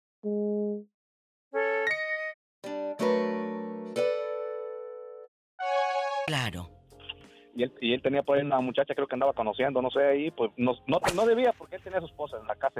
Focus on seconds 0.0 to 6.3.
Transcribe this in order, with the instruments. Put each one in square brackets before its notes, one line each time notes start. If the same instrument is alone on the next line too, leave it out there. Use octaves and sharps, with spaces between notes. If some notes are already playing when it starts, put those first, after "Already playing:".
[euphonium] G#3
[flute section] C#4 A4 C#5
[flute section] D#5 [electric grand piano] A#6 C#7
[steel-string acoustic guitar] G3 D4
F#3 A3 D4 F#4 A#4 B4
A4 B4 D5 F#5
[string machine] C#5 G#5 [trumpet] F#5